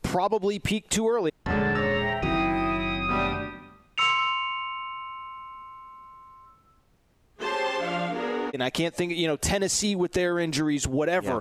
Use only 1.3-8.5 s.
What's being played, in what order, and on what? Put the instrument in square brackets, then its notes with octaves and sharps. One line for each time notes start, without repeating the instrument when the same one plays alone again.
[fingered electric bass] D#1 G#3 [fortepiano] F#2 D3 [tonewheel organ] A5
[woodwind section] C5 C#5 [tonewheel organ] A#5 [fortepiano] D6 E6
[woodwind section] E5 G5
[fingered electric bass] F#1 D#3 F#3 [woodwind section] C4 E4 [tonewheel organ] D#6
[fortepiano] B2 G3 D4 [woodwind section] A3 G4
[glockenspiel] C6 E6 C#7 F7
[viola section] C#4 G4 G#4 C5 A5 C6
F3 D4 F5
B3 D4 F#4 G#4 A#4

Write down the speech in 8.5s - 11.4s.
And I can't think, you know, Tennessee with their injuries, whatever.